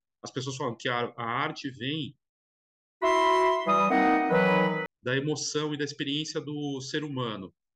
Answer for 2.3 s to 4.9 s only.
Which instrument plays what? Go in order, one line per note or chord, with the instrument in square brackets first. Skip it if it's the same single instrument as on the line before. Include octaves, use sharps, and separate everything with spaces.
[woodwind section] E4 F#4 E5 B5 C6
E3 G3 D#6
A#3 C4 D#4 D#5 F#5
D#3 E3 F#3 B4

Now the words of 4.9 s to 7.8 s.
da emoção e da experiência do ser humano,